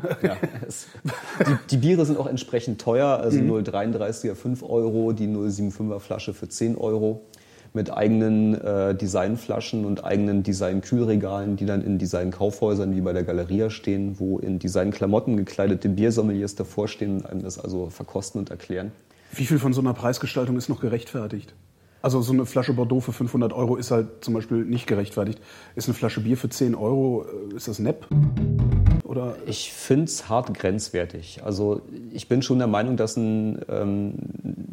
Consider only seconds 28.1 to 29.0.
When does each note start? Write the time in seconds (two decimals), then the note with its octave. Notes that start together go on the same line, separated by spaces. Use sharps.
28.11 D3
28.23 B1
28.37 D1
28.59 D#1 B1
28.72 F#1
28.86 G2 E3